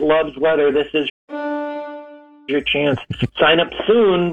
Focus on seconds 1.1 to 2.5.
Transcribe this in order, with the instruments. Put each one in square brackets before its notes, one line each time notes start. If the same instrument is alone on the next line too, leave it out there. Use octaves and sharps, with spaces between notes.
[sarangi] D4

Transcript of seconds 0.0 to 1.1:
loves weather, this is